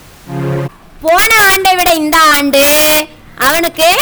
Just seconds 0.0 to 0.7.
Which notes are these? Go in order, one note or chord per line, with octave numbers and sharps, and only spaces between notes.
C#3 F3